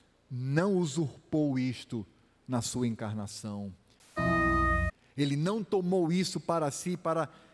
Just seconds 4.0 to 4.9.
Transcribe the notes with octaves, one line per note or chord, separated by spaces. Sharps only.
B1 F2 E4 D#5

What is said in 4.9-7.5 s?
Ele não tomou isso para si para